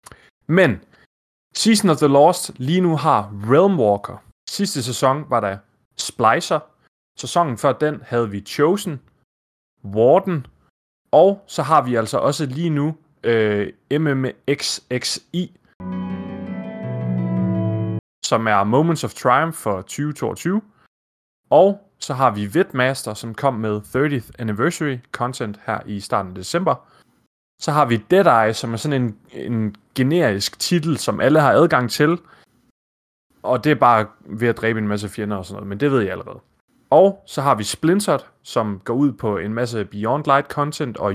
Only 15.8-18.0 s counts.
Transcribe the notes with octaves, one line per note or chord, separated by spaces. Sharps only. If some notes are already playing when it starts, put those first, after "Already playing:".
Already playing: F#2 B3
C#4
G3
G3
A3
A3
B2
F#3
E4
A2
C#4
F#3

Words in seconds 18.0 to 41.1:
som er Moments of Triumph for 2022. Og så har vi Vidmaster, som kom med 30th Anniversary content her i starten af december. Så har vi Dead Eye, som er sådan en, en generisk titel, som alle har adgang til. Og det er bare ved at dræbe en masse fjender og sådan noget, men det ved jeg allerede. Og så har vi Splintered, som går ud på en masse Beyond Light content og